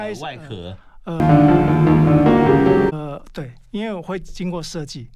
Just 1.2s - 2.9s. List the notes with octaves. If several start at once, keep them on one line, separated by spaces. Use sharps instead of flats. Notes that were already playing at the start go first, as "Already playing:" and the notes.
Already playing: D#2 F3 F4
D3
F3
D#2
D#2
D3
A#3 F#4
C#3 G4
F#3 G4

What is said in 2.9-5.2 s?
对，因为我会经过设计。